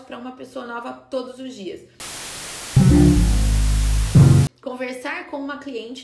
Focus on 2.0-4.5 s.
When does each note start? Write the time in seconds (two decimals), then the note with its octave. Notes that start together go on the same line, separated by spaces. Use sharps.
2.76 C3 F#3
2.89 C#2 F3 D4
3.16 G#1
4.15 F#2 A#2 C#3 E3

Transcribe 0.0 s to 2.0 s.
para uma pessoa nova todos os dias